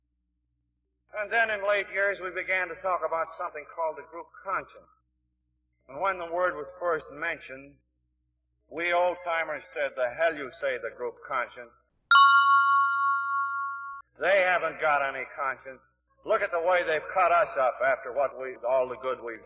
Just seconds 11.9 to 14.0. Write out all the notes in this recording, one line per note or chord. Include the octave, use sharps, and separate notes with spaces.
C#6 F6